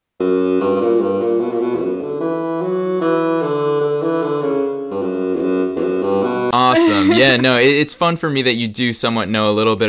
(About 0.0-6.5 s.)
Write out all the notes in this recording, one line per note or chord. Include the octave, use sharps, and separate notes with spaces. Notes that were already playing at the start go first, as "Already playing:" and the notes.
F#2
G2
G2
A#2
G2
A#2
B2
A#2
B2
E2
F#2
D3
E3
F#3
E3
D3
D3
E3
D3
C#3
G2
F#2
E2
F#2
E2
F#2
G2
B2